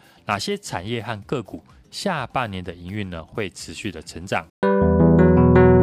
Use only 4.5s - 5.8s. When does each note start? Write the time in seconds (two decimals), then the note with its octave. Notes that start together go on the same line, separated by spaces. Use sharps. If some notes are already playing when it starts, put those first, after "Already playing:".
4.63 G3 B4
4.81 E2
5.00 E2
5.19 F#3
5.37 B2
5.56 F#3